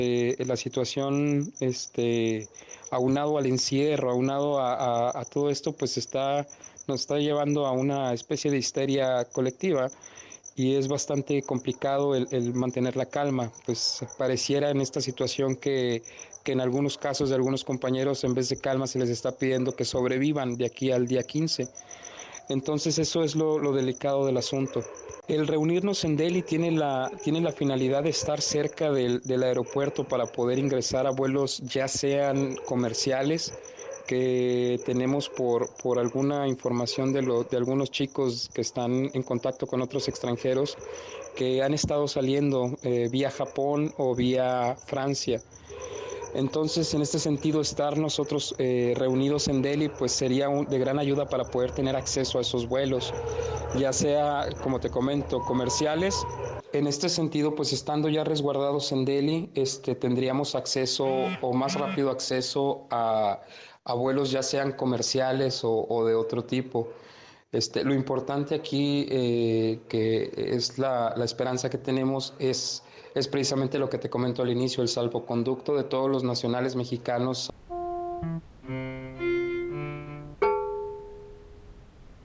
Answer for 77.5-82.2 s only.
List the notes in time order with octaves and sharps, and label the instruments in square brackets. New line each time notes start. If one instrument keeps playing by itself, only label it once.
[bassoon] F4
[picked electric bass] E3
[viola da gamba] C3
F4
D3
[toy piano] G#4 B4 A5